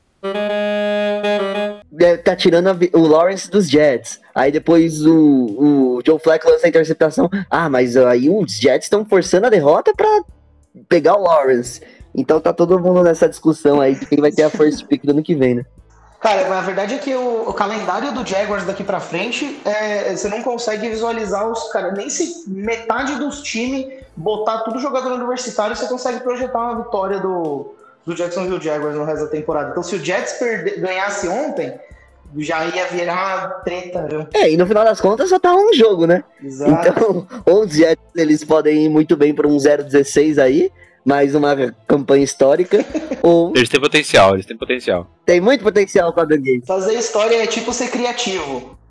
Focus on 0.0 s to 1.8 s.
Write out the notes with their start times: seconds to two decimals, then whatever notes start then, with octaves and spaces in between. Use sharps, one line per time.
0.23 G3
0.34 G#3
0.49 G#3
1.24 G#3
1.39 G3
1.54 G#3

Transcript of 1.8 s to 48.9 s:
é, tá tirando a o Lawrence dos Jets. Aí depois o, o Joe Flacco lança a interceptação. Ah, mas aí os Jets estão forçando a derrota pra pegar o Lawrence. Então tá todo mundo nessa discussão aí de quem vai ter a first pick do ano que vem, né? Cara, a verdade é que o, o calendário do Jaguars daqui pra frente, é, você não consegue visualizar os cara nem se metade dos times botar tudo jogador universitário, você consegue projetar uma vitória do, do Jacksonville Jaguars no resto da temporada. Então, se o Jets perde- ganhasse ontem, já ia virar treta, viu? É, e no final das contas só tá um jogo, né? Exato. Então, ou os Jets eles podem ir muito bem para um 0-16 aí, mais uma campanha histórica, ou Eles têm potencial, eles têm potencial. tem muito potencial com a Dan Gates. Fazer história é tipo ser criativo.